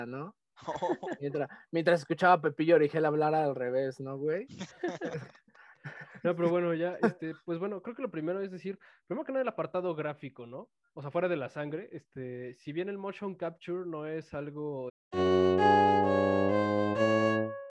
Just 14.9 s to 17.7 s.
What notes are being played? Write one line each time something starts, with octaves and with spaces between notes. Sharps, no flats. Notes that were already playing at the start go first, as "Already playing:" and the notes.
F#2 F#4
G2 G#4
C#5
G#2 C5
A2 C#5